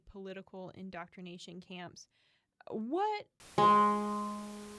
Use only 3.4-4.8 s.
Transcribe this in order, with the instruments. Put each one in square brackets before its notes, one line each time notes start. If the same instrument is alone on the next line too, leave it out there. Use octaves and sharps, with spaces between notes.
[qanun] G#3